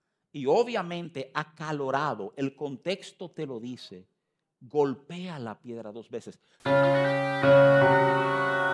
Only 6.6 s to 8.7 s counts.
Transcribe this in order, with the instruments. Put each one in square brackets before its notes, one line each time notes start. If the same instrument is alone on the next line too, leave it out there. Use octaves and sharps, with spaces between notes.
[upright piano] C#3 [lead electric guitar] F4
[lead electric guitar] F4
F#4
G4
[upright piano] C#3 [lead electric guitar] F#4
[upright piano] C3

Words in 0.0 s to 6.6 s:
y obviamente acalorado, el contexto te lo dice, golpea la piedra dos veces.